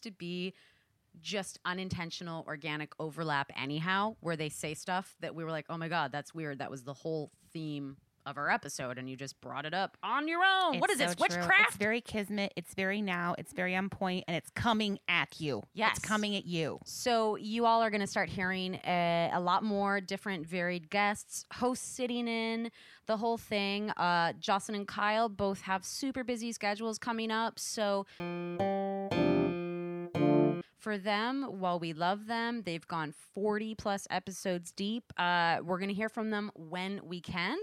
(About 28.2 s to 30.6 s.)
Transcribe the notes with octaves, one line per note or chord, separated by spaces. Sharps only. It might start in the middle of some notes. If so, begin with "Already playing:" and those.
Already playing: F3
G3
E2 C3 F3 G3 D4
D3 F3 A3 D4 F4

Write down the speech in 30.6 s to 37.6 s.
for them, while we love them, they've gone 40 plus episodes deep. Uh, we're going to hear from them when we can,